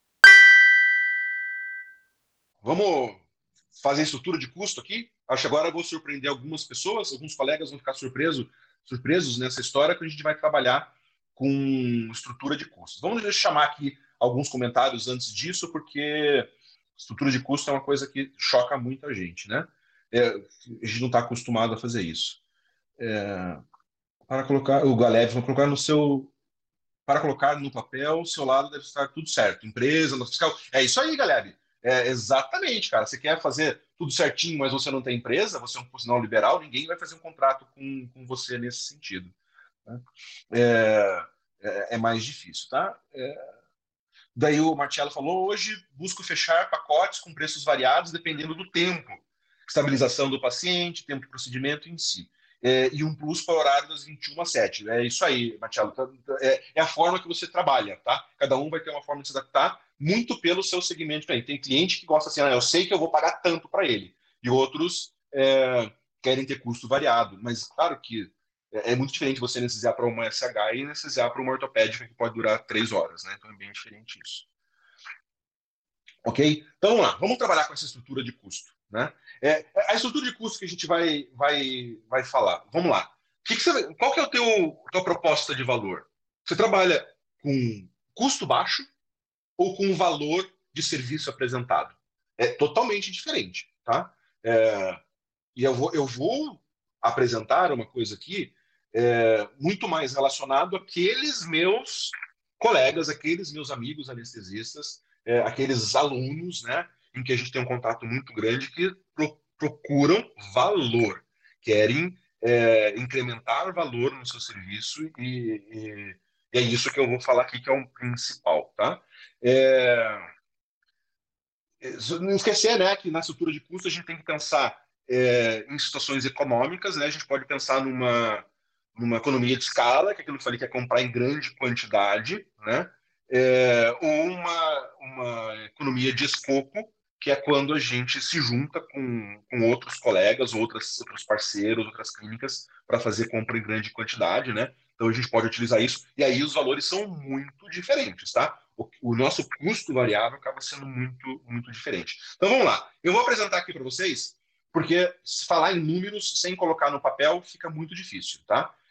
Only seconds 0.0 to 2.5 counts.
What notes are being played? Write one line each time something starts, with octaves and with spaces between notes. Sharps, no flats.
G6 B6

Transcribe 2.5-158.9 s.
Vamos fazer estrutura de custo aqui? Acho que agora eu vou surpreender algumas pessoas, alguns colegas vão ficar surpreso, surpresos nessa história que a gente vai trabalhar com estrutura de custos. Vamos chamar aqui alguns comentários antes disso, porque estrutura de custo é uma coisa que choca muita gente, né? É, a gente não está acostumado a fazer isso. É, para colocar, o Galev vai colocar no seu, para colocar no papel, seu lado deve estar tudo certo. Empresa, no fiscal. É isso aí, Galev. É, exatamente, cara. Você quer fazer tudo certinho, mas você não tem empresa, você é um profissional liberal, ninguém vai fazer um contrato com, com você nesse sentido. Né? É, é, é, mais difícil, tá? É, daí o Marcelo falou: hoje busco fechar pacotes com preços variados dependendo do tempo, estabilização do paciente, tempo de procedimento em si. É, e um plus para o horário das 21 às 7. É isso aí, Marcelo. Tá, é, é, a forma que você trabalha, tá? Cada um vai ter uma forma de se adaptar muito pelo seu segmento. Tem cliente que gosta assim, ah, eu sei que eu vou pagar tanto para ele. E outros é, querem ter custo variado. Mas claro que é, é muito diferente você anestesiar para uma SH e anestesiar para uma ortopédica que pode durar três horas, né? Então é bem diferente isso. Ok? Então vamos lá, vamos trabalhar com essa estrutura de custo. Né? É, a estrutura de custo que a gente vai, vai, vai falar. Vamos lá. Que que você, qual que é a tua proposta de valor? Você trabalha com custo baixo ou com valor de serviço apresentado? É totalmente diferente. Tá? É, e eu vou, eu vou apresentar uma coisa aqui é, muito mais relacionado àqueles meus colegas, aqueles meus amigos anestesistas, é, aqueles alunos, né, em que a gente tem um contato muito grande que pro, procuram valor, querem é, incrementar valor no seu serviço e, e, e, é isso que eu vou falar aqui que é o principal, tá? É, não esquecer, né, que na estrutura de custo a gente tem que pensar é, em situações econômicas, né? A gente pode pensar numa numa economia de escala, que é aquilo que eu falei que é comprar em grande quantidade, né? É, ou uma, uma economia de escopo, que é quando a gente se junta com, com outros colegas, outras, outros parceiros, outras clínicas, para fazer compra em grande quantidade, né? Então a gente pode utilizar isso, e aí os valores são muito diferentes, tá? O, o nosso custo variável acaba sendo muito, muito diferente. Então vamos lá, eu vou apresentar aqui para vocês, porque falar em números sem colocar no papel fica muito difícil, tá?